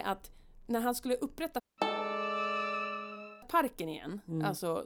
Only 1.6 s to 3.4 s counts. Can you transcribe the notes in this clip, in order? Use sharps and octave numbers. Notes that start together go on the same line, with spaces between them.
G#3 A4 D5 E6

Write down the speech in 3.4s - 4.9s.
parken igen, Mm. alltså